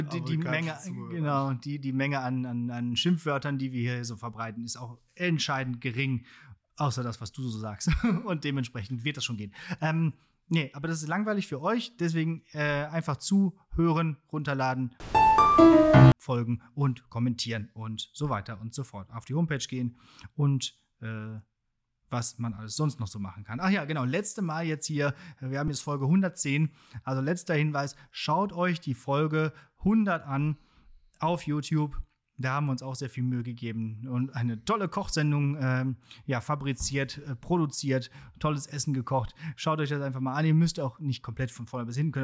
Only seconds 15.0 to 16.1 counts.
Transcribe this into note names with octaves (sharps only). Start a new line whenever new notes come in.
A5
D6
E4
D#4
C2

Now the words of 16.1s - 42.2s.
folgen und kommentieren und so weiter und so fort. Auf die Homepage gehen und äh, was man alles sonst noch so machen kann. Ach ja, genau, letzte Mal jetzt hier, wir haben jetzt Folge 110, also letzter Hinweis, schaut euch die Folge 100 an auf YouTube. Da haben wir uns auch sehr viel Mühe gegeben und eine tolle Kochsendung ähm, ja, fabriziert, äh, produziert, tolles Essen gekocht. Schaut euch das einfach mal an. Ihr müsst auch nicht komplett von vorne bis hinten, könnt